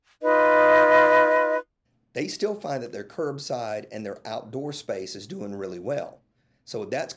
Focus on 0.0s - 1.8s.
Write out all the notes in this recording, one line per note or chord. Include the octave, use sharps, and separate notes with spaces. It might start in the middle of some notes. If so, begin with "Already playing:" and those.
D#4 F4 B4 D#5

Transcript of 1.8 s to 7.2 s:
they still find that their curbside and their outdoor space is doing really well so that's hmm.